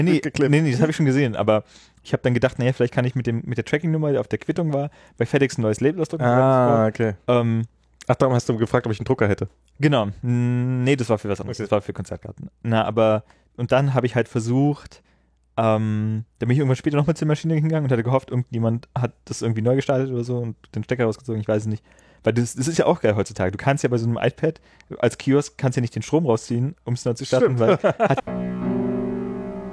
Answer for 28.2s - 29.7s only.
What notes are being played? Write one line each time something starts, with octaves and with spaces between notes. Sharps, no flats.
B1
B2 G3